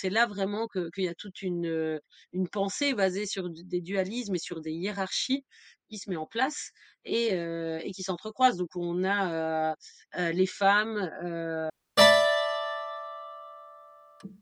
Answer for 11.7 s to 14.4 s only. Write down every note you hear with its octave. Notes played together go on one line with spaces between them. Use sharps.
D5 E5 A5 B5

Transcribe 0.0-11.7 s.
c'est là vraiment qu'il y a toute une une pensée basée sur des dualismes et sur des hiérarchies qui se met en place et, euh, et qui s'entrecroisent. Donc on a euh, euh, les femmes